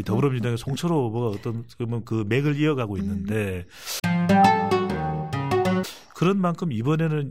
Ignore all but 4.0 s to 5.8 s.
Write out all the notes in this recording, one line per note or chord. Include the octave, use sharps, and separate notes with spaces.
F3
G3
A4
F#4
D#2
C#3
F#4
F#3